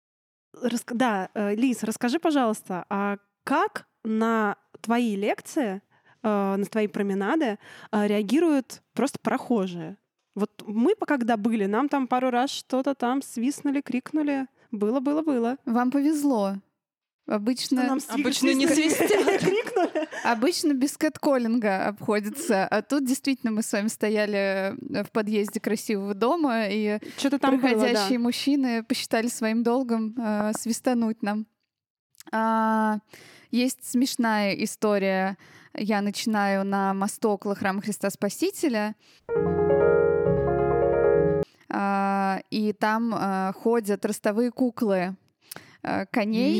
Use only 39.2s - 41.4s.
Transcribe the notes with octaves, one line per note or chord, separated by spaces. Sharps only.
A#4
F2 D#3 G#4
F4
G#4
G#4 C#5
A#4 D#5
C#2 C#3 F3 G#4 C#5
G#4
F4
G#4
F4 A#4
G#4 C#5
A#4 D#5
G#4 C#5
F2 D#3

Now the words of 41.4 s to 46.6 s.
а, и там а, ходят ростовые куклы коней.